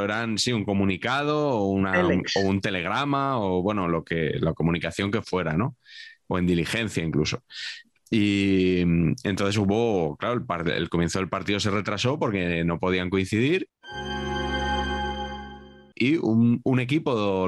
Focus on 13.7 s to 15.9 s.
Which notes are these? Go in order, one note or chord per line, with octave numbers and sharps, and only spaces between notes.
C#2 C4 F#4 G#4 G#5 G6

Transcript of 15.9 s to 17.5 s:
y un, un equipo